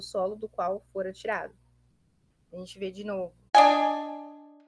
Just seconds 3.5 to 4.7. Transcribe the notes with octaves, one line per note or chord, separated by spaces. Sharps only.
D4 D#5 G#5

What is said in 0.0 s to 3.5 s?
solo do qual fora tirado. A gente vê de novo.